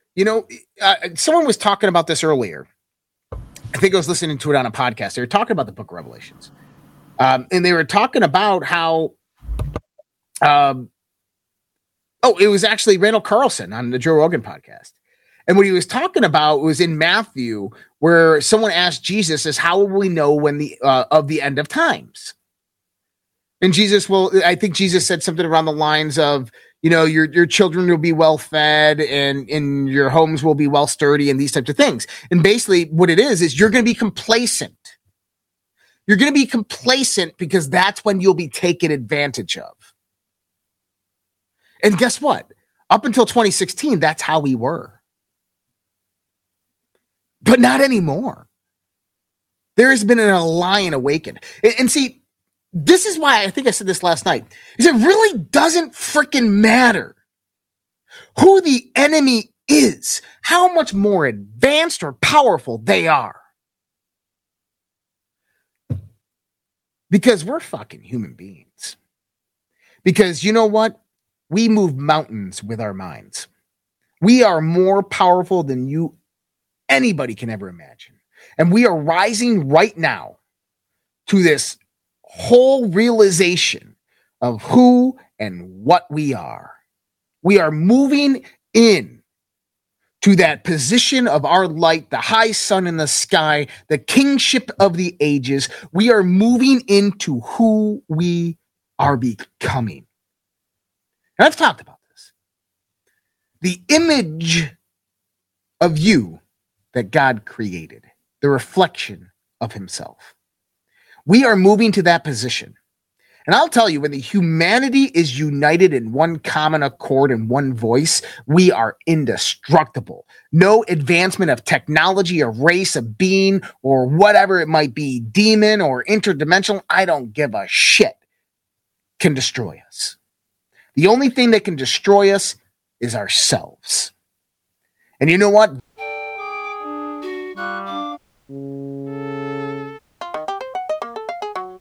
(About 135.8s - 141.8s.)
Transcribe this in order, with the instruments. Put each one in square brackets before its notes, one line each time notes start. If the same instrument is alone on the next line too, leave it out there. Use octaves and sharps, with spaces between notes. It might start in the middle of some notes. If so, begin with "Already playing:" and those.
[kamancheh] A4 D5 [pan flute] G5
[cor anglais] G#4 [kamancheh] D6
[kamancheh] D4
[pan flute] F#4
[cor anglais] G3 [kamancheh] F4 C#6 [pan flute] F#6
[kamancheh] D4 F5 [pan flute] D6
[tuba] C#3
[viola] A4
[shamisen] F4
D#3
G4
C5
F#5
D#5
A#3
A4
F5
G#4
F#3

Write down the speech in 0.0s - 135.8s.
you know, uh, someone was talking about this earlier. I think I was listening to it on a podcast. They were talking about the book of Revelations. Um, and they were talking about how, um, oh, it was actually Randall Carlson on the Joe Rogan podcast. And what he was talking about was in Matthew, where someone asked Jesus, "Is how will we know when the uh, of the end of times?" And Jesus will, I think Jesus said something around the lines of, you know, your your children will be well fed and and your homes will be well sturdy and these types of things. And basically, what it is is you're going to be complacent. You're going to be complacent because that's when you'll be taken advantage of. And guess what? Up until 2016, that's how we were but not anymore. There has been an lion awakened. And, and, see, this is why I think I said this last night. Is it really doesn't freaking matter who the enemy is, how much more advanced or powerful they are. Because we're fucking human beings. Because you know what? We move mountains with our minds. We are more powerful than you anybody can ever imagine. And we are rising right now to this whole realization of who and what we are. We are moving in to that position of our light, the high sun in the sky, the kingship of the ages. We are moving into who we are becoming. And I've talked about this. The image of you that God created, the reflection of himself. We are moving to that position. And I'll tell you, when the humanity is united in one common accord and one voice, we are indestructible. No advancement of technology, a race, a being, or whatever it might be, demon or interdimensional, I don't give a shit, can destroy us. The only thing that can destroy us is ourselves. And you know what?